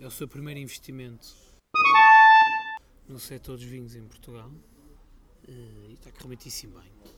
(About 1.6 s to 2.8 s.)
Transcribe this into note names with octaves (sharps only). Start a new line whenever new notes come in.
D#6
C#6
A5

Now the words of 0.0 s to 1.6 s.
É o seu primeiro investimento